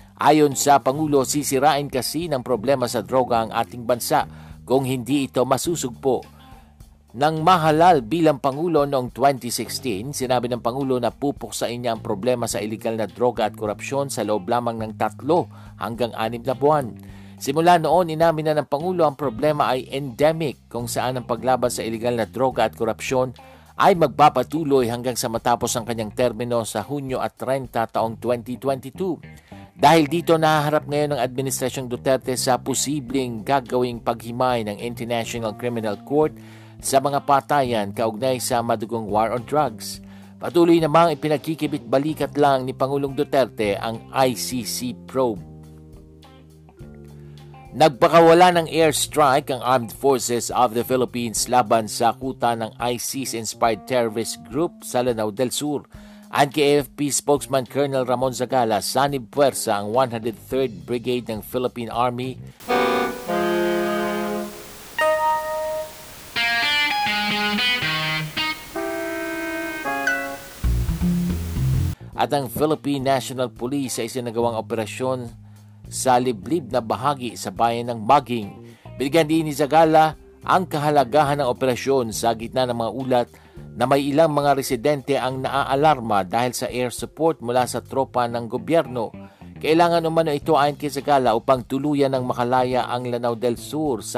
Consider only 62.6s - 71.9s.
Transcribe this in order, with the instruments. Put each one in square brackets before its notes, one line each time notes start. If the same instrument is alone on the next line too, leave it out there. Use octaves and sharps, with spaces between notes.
[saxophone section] F#2 A2 A#3 B3 G4 F#5
F3 G#3
[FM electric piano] D#5 A#5
[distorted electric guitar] A#3
D4
G#5
G#3
G#3
B3
D#3
D#4
[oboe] D#4 [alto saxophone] E4 [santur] G4
[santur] C#4 F5 [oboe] G#4
[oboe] E5 [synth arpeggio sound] F#6
[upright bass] A#1
E3
C#3 F3
E2
C2
F2 D#3